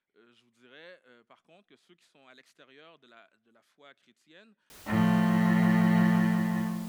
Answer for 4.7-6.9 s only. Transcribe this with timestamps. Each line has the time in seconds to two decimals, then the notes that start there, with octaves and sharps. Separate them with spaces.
4.86 A2 F3